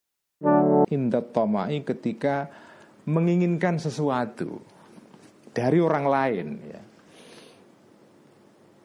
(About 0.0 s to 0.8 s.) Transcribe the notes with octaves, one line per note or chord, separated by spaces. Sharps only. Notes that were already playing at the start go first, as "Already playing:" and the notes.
D3 F#3 A3 D4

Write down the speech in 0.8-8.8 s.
indat tomai ketika menginginkan sesuatu dari orang lain ya.